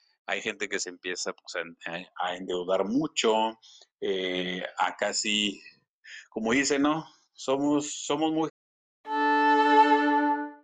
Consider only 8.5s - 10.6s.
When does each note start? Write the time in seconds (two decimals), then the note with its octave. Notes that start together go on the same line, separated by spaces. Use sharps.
9.08 D4 A4